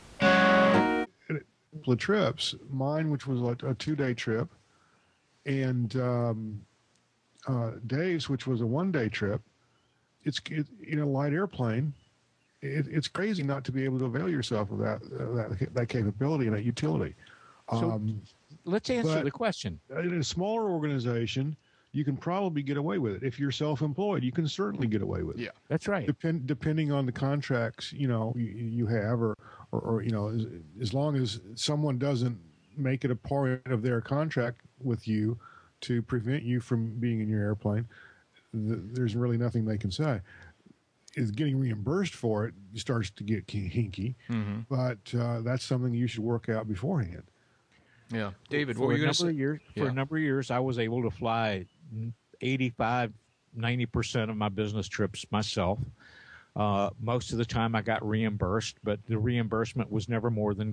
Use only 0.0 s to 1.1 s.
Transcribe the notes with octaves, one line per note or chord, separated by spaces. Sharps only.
F#3 G#3 C#4 C#5 F#5
A#3 D#4 F#4 A#4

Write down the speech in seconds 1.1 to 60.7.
uh, the trips, mine, which was like a two day trip, and um, uh, Dave's, which was a one day trip, it's it, in a light airplane. It, it's crazy not to be able to avail yourself of that uh, that, that capability and that utility. So- Um, Let's answer the question. in a smaller organization, you can probably get away with it. If you're self-employed, you can certainly get away with it. Yeah. That's right. Depend, depending on the contracts you know you, you have, or, or or you know, as, as long as someone doesn't make it a part of their contract with you to prevent you from being in your airplane, th- there's really nothing they can say. Is getting reimbursed for it starts to get hinky, but uh, that's something you should work out beforehand. yeah, David, for what were a you going number to of say? years, for a number of years, I was able to fly 85, 90 percent of my business trips myself. Uh, most of the time, I got reimbursed, but the reimbursement was never more than